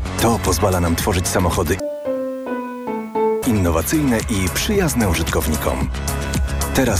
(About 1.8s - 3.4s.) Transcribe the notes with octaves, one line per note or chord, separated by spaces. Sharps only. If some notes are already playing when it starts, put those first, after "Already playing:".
Already playing: D4 D5
C4 C5
B3 B4
A3 A4
A3 A4